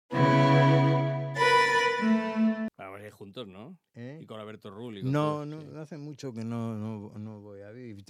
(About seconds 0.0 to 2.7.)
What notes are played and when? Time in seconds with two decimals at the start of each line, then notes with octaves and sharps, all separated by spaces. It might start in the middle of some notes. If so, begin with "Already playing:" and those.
0.13 C#3 B3 E4
1.36 A#4 B4 B5 A6
1.99 A3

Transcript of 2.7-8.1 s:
Vamos a ir juntos, ¿no? ¿eh? Y con Alberto Rull. y con No, no, hace mucho que no, no, no voy a VIPS.